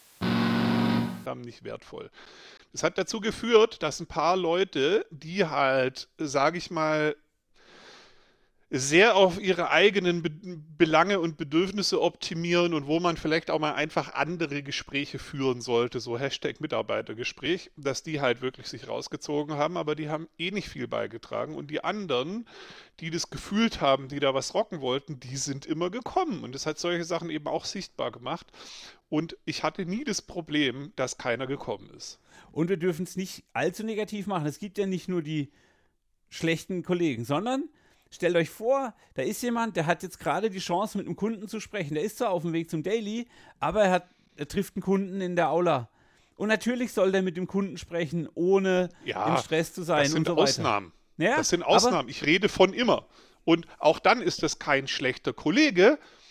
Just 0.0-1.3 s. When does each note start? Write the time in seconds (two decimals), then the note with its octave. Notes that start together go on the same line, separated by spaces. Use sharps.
0.22 A#2 F#3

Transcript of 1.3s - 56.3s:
haben, nicht wertvoll. Das hat dazu geführt, dass ein paar Leute, die halt, sage ich mal, sehr auf ihre eigenen Be Belange und Bedürfnisse optimieren und wo man vielleicht auch mal einfach andere Gespräche führen sollte, so Hashtag Mitarbeitergespräch, dass die halt wirklich sich rausgezogen haben, aber die haben eh nicht viel beigetragen und die anderen, die das gefühlt haben, die da was rocken wollten, die sind immer gekommen und das hat solche Sachen eben auch sichtbar gemacht und ich hatte nie das Problem, dass keiner gekommen ist. Und wir dürfen es nicht allzu negativ machen. Es gibt ja nicht nur die schlechten Kollegen, sondern Stellt euch vor, da ist jemand, der hat jetzt gerade die Chance, mit einem Kunden zu sprechen. Der ist zwar auf dem Weg zum Daily, aber er, hat, er trifft einen Kunden in der Aula. Und natürlich soll der mit dem Kunden sprechen, ohne ja, im Stress zu sein. Das sind so Ausnahmen. Ja, das sind Ausnahmen. Ich rede von immer. Und auch dann ist das kein schlechter Kollege,